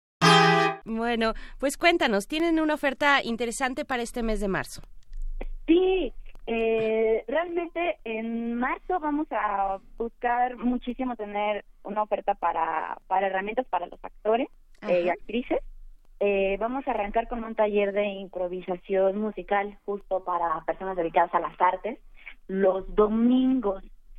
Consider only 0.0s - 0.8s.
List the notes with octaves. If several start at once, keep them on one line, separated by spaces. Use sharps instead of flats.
E3 G4 G#4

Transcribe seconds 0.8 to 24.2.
Bueno, pues cuéntanos, tienen una oferta interesante para este mes de marzo. Sí, eh, realmente en marzo vamos a buscar muchísimo tener una oferta para, para herramientas para los actores eh, y actrices. Eh, vamos a arrancar con un taller de improvisación musical justo para personas dedicadas a las artes los domingos.